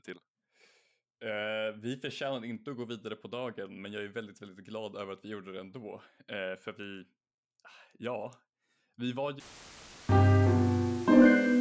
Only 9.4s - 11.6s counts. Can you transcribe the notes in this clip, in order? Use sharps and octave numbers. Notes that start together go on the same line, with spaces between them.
G2 C3 D#4 G4
B2 F3
G#3 B3 D4 D#4 C5 D5
F#6 G6 C7